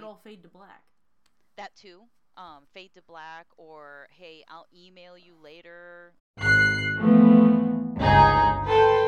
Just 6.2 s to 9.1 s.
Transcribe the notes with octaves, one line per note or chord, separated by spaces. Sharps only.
G#1 F#6 C7
E3 F3 A3 B3
G1 C#2 D#4 G#4
A4 B4 G5 C6